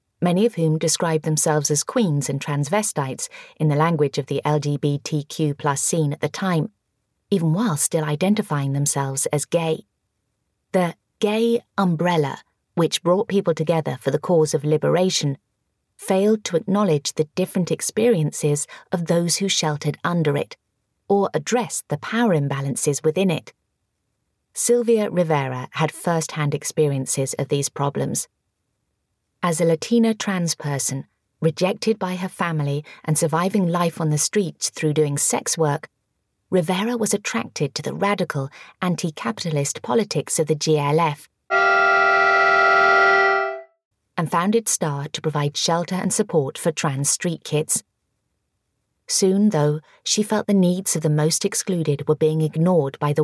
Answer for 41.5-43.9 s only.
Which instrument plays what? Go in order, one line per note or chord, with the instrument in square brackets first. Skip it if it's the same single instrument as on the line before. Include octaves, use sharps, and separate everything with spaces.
[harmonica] G4 E5 F5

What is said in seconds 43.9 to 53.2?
and founded STAR to provide shelter and support for trans street kids. Soon, though, she felt the needs of the most excluded were being ignored by the